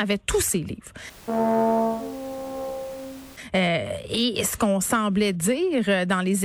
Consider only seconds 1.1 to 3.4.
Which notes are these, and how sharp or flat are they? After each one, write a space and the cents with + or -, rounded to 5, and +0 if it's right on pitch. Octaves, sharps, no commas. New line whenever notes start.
A3 +40
C4 +30